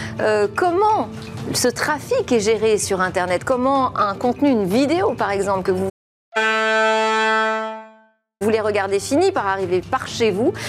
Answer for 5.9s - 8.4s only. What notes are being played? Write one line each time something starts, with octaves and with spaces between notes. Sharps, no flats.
A3 E5